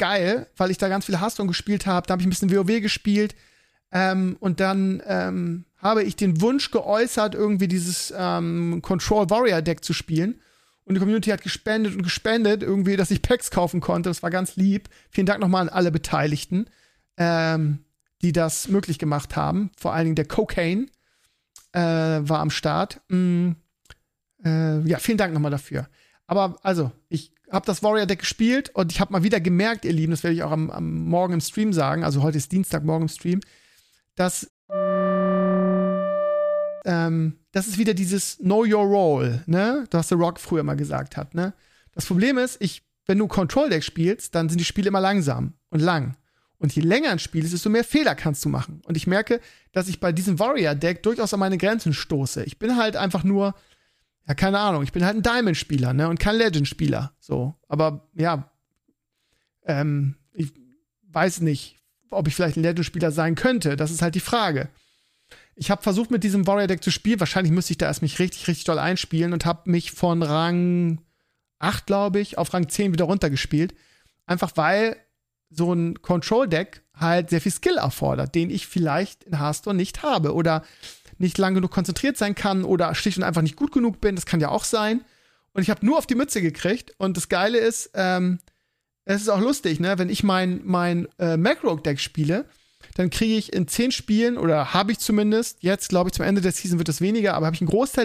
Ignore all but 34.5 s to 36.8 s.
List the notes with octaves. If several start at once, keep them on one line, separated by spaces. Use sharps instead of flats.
F#3 D5